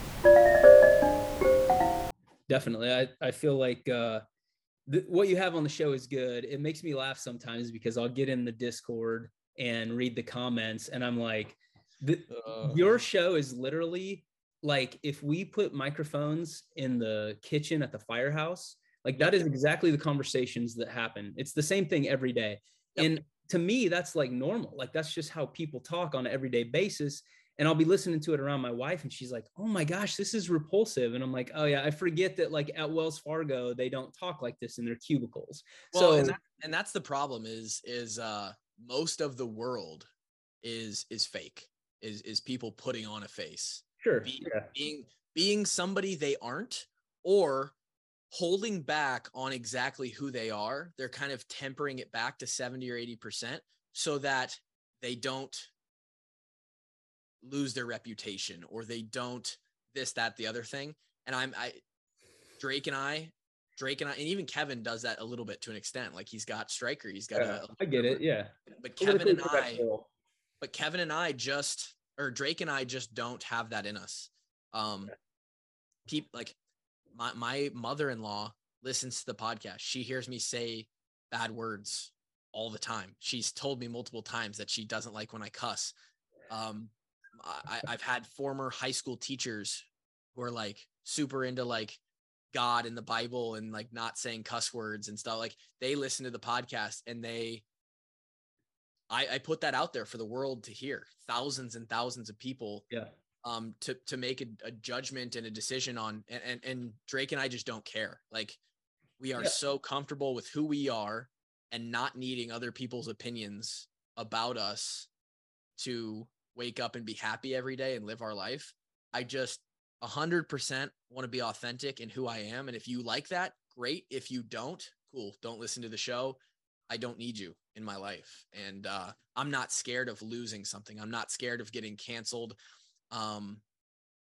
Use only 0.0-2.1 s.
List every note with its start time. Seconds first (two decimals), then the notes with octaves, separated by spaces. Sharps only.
0.24 F4 D5
0.36 F5
0.45 E5
0.55 D#5
0.63 G#4 C5 D5
0.82 D#5
1.02 D4
1.41 G4 C5
1.70 F#5
1.80 E4 F5